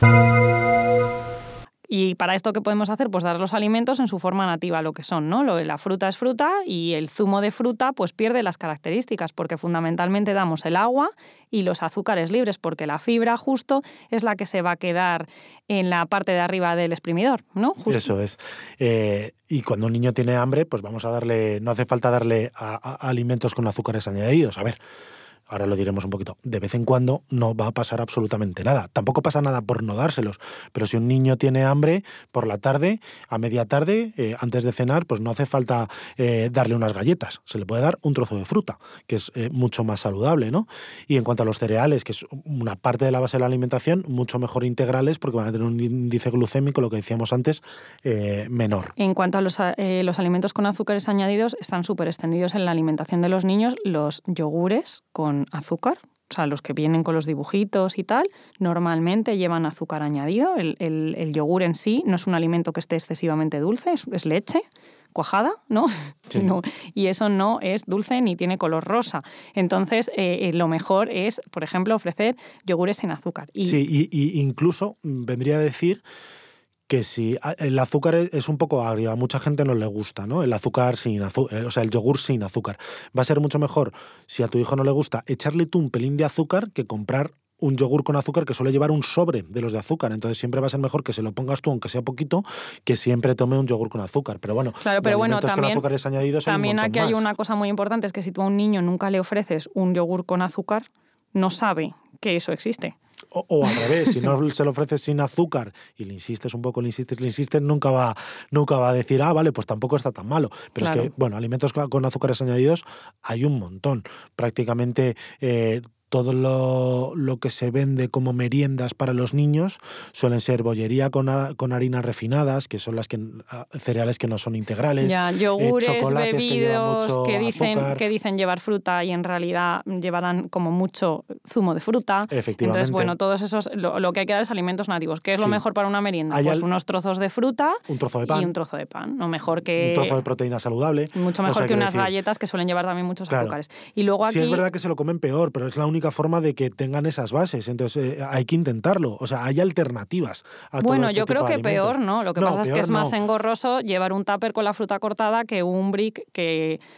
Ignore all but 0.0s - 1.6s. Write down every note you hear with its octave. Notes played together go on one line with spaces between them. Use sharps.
A#2 B4 F5 D#6 C7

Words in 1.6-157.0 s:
Y para esto, ¿qué podemos hacer? Pues dar los alimentos en su forma nativa, lo que son, ¿no? La fruta es fruta y el zumo de fruta pues pierde las características porque fundamentalmente damos el agua y los azúcares libres porque la fibra justo es la que se va a quedar en la parte de arriba del exprimidor, ¿no? Eso es. Eh, y cuando un niño tiene hambre, pues vamos a darle, no hace falta darle alimentos con azúcares añadidos. A ver, ahora lo diremos un poquito, de vez en cuando no va a pasar absolutamente nada. Tampoco pasa nada por no dárselos, pero si un niño tiene hambre por la tarde, a media tarde, eh, antes de cenar, pues no hace falta eh, darle unas galletas, se le puede dar un trozo de fruta, que es eh, mucho más saludable, ¿no? Y en cuanto a los cereales, que es una parte de la base de la alimentación, mucho mejor integrales porque van a tener un índice glucémico, lo que decíamos antes, menor. En cuanto a los, los alimentos con azúcares añadidos, están súper extendidos en la alimentación de los niños, los yogures con azúcar, o sea, los que vienen con los dibujitos y tal, normalmente llevan azúcar añadido. El, yogur en sí no es un alimento que esté excesivamente dulce, es, leche cuajada, ¿no? ¿no? Y eso no es dulce ni tiene color rosa. Entonces, eh, eh, lo mejor es, por ejemplo, ofrecer yogures sin azúcar. Y... Sí, y, incluso vendría a decir que si ah, el azúcar es un poco agrio, a mucha gente no le gusta, ¿no? El azúcar sin azúcar, eh, o sea, el yogur sin azúcar. Va a ser mucho mejor si a tu hijo no le gusta echarle tú un pelín de azúcar que comprar un yogur con azúcar que suele llevar un sobre de los de azúcar. Entonces siempre va a ser mejor que se lo pongas tú, aunque sea poquito, que siempre tome un yogur con azúcar. Pero bueno, claro, pero bueno, también, también aquí hay una cosa muy importante, es que si tú a un niño nunca le ofreces un yogur con azúcar, no sabe que eso existe. O, o al revés, si no se lo ofreces sin azúcar y le insistes un poco, le insistes, le insistes, nunca va, nunca va a decir, ah, vale, pues tampoco está tan malo. Pero es que, bueno, alimentos con con azúcares añadidos hay un montón. Prácticamente eh, todo lo, lo que se vende como meriendas para los niños suelen ser bollería con, con harinas refinadas, que son las que cereales que no son integrales. Ya, eh, yogures, que llevan bebidos mucho que, dicen, azúcar. que dicen llevar fruta y en realidad llevarán como mucho zumo de fruta. Efectivamente. Entonces, bueno, todos esos, lo, lo que hay que dar es alimentos nativos. ¿Qué es lo Sí. mejor para una merienda? Hay Pues al- unos trozos de fruta Un trozo de pan. y un trozo de pan. No mejor que. un trozo de proteína saludable. Mucho O mejor sea, que quiero unas decir, galletas que suelen llevar también muchos Claro. azúcares. Y luego aquí. Sí, es verdad que se lo comen peor, pero es la única forma de que tengan esas bases. Entonces eh, hay que intentarlo. O sea, hay alternativas. A todo Bueno, este yo creo que peor, ¿no? Lo que No, pasa es que es más no. engorroso llevar un tupper con la fruta cortada que un brick que,